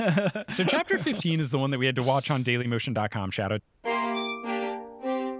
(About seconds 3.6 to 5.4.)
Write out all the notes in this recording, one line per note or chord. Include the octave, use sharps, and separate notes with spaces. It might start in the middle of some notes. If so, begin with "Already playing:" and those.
A#3 E4 G4 C6
D6
A#3 D4 G4
C4 G4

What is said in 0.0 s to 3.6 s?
So chapter 15 is the one that we had to watch on dailymotion.com, shout out